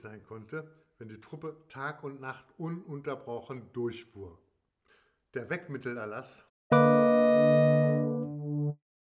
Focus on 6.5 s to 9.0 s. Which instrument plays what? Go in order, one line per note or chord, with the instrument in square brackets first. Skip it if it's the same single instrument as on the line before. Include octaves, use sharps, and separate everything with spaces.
[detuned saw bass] D3 [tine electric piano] A#3 B4 D6 [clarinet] D#5